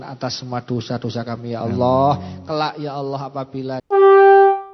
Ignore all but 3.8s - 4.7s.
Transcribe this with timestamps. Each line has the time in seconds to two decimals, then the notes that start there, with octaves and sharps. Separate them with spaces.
3.92 G4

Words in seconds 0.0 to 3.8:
atas semua dosa-dosa kami ya Allah. Amin. Kelak ya Allah apabila